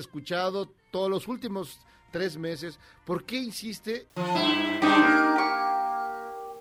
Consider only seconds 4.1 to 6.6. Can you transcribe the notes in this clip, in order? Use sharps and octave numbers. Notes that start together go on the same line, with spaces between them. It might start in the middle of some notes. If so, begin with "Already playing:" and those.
F3
G2 E4
G2 D4 D#4 G4
A#3
G4 C#6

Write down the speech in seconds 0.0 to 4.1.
escuchado todos los últimos tres meses, ¿por qué insiste